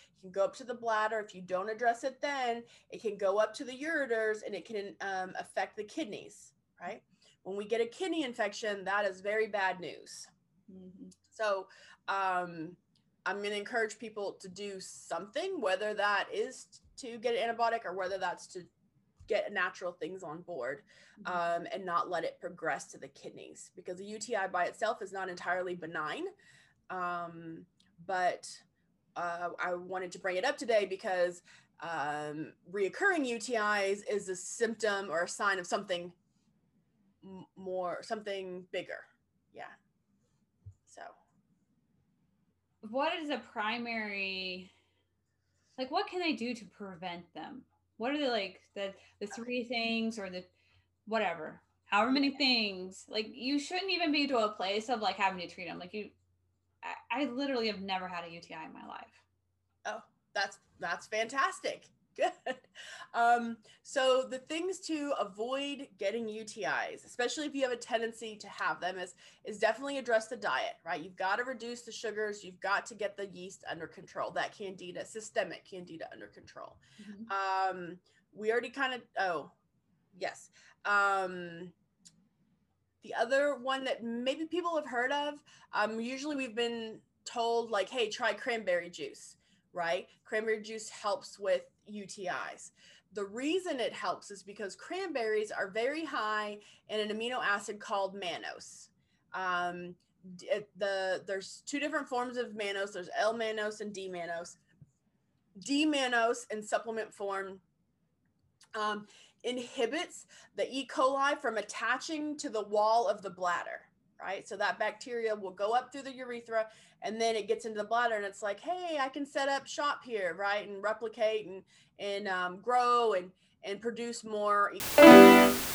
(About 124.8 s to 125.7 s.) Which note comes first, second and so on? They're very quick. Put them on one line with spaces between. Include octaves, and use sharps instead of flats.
D4 E4 B3 G3